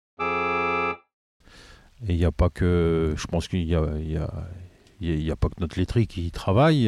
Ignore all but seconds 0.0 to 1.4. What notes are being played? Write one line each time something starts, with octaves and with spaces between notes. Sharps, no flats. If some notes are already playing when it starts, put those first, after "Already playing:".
F2 G#4 D6 E6